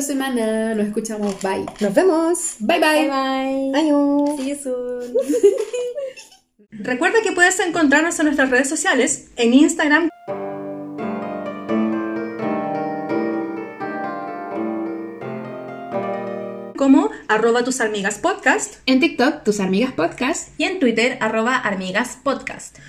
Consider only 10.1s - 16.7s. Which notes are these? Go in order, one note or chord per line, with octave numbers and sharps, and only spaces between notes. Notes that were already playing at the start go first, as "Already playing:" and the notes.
Already playing: F5
G2 D3 G3
G2 F3 A3 F5
D#5
D5
A2 A3 D5
C5
A#4
G2 D#3 A3 A4
A#4
A2 G3 A#4
A#4
A4
G2 D#3 A3 G4
F4
G4 A4
A2 G3 A4
A#4
C3 F3 A3 F5
D#5
F5
A#2 G3 D#5
D5
D#5
D#5